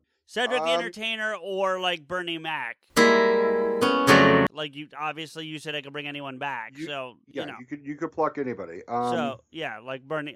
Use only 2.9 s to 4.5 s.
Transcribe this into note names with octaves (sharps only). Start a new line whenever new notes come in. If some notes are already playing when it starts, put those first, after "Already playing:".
G3 G#3 A#3 E4
B3 C#4
F2 C#3 F#3 A3 D5 A#5